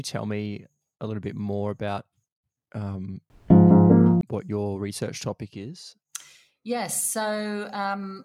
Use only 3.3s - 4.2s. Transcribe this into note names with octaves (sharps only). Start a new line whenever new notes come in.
G#2 F3
G#2
A#3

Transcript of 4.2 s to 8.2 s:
what your research topic is? Yes, so um,